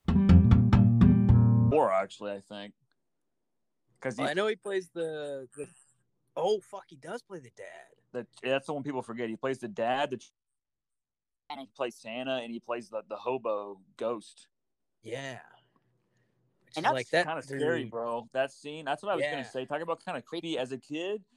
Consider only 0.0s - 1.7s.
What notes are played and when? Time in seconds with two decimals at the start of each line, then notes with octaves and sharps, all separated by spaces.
0.08 E2
0.15 G3
0.29 F2
0.44 A#2
0.51 F2
0.72 G2 A#2
1.01 E2 G3
1.29 F2 A#2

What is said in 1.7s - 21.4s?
four actually, I think. Because I know he plays the the. Oh fuck, he does play the dad. the, that's the one people forget. He plays the dad, the and he plays Santa, and he plays the, the hobo ghost. Yeah. And that's like that kind of scary, bro. That scene. That's what I was Yeah. gonna say. Talk about kind of creepy as a kid.